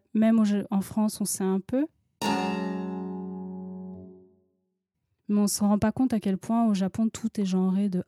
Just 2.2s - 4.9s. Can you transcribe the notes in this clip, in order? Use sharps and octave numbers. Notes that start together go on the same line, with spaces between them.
F#2 G#3 A5 A#5